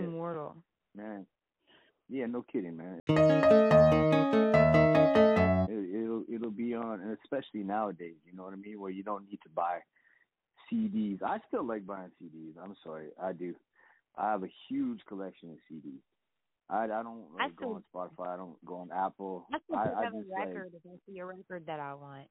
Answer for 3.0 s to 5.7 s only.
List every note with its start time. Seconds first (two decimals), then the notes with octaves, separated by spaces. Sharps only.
3.09 D#3
3.16 D#5
3.30 C#4
3.43 D#5
3.51 A3
3.71 D#2 D#5
3.92 D#3
4.12 C#4
4.33 A3
4.54 D#2 E5
4.74 D#3 E5
4.95 C#4 D#5
5.15 A3 D#5
5.36 F#2 E5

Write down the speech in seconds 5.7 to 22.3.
It, it'll it'll be on, and especially nowadays. You know what I mean? Where you don't need to buy CDs. I still like buying CDs. I'm sorry, I do. I have a huge collection of CDs. I I don't I like go on Spotify. I don't go on Apple. I still I, I a just like if I see a record that I want.